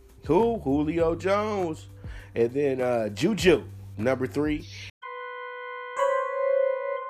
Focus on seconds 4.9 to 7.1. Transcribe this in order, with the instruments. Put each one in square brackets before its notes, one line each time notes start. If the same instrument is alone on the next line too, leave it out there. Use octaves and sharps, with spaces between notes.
[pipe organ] B4 C6
[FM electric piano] C5 C#5 B5